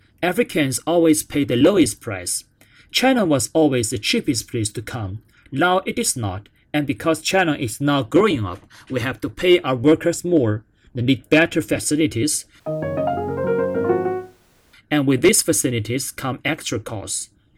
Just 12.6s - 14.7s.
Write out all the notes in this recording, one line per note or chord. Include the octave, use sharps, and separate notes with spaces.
D#3 D#5
F#1 C#5
F#2 D#5
F5
F#1 G#4
C#3 A#4
C5
F#3 A#4
F#2 C5
G#1 A#4
F4
F3 F#4
F#4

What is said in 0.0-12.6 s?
Africans always pay the lowest price. China was always the cheapest place to come. Now it is not, and because China is now growing up, we have to pay our workers more. They need better facilities,